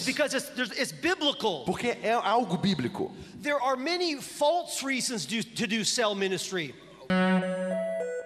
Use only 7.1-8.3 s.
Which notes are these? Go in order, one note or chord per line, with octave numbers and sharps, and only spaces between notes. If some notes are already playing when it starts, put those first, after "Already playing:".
Already playing: F#3 C#5
C#5
E5
B4